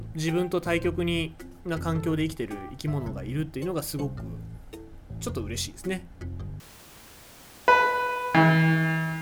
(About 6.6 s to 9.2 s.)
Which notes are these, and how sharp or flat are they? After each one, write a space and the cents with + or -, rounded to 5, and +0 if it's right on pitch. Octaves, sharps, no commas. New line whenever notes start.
B4 +5
E3 -40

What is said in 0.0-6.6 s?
自分と対極にな環境で生きてる生き物がいるっていうのがすごくちょっと嬉しいですね。